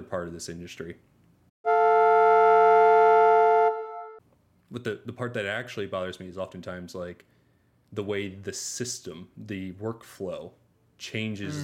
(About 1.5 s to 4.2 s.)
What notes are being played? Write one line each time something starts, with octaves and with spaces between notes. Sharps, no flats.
A4 F5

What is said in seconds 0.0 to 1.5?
part of this industry.